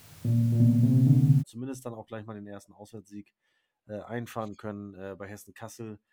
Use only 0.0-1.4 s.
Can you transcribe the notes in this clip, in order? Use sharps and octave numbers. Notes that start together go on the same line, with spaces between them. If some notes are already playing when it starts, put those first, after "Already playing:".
A#2
A#2
B2
C3
D3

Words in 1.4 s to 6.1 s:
zumindest dann auch gleich mal den ersten Auswärtssieg äh, einfahren können äh, bei Hessen Kassel.